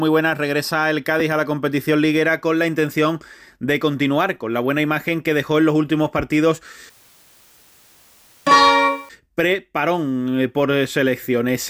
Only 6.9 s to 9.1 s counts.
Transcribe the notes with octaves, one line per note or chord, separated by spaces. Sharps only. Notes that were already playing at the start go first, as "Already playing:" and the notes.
C#4 A#4